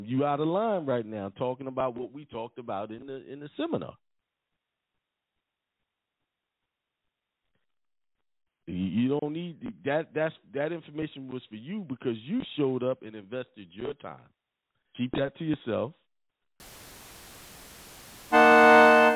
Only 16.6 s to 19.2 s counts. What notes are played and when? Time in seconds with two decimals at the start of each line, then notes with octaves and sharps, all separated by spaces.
18.33 A#3 D#4 F#5 A5 C6